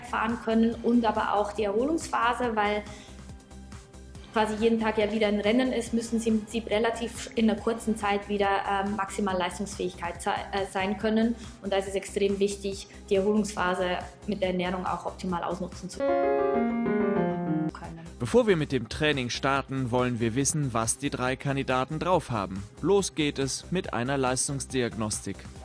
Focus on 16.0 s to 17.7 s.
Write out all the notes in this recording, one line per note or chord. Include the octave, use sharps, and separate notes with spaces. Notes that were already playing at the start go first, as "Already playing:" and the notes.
Already playing: C#4
F4
G#4
G4
A#3
A#3
G#3
G3
F3
F3
D#3